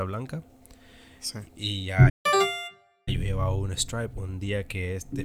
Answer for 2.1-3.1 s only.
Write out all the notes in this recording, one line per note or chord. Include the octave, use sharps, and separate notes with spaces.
D5
G4
F5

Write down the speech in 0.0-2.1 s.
blanca. Sí. Y ya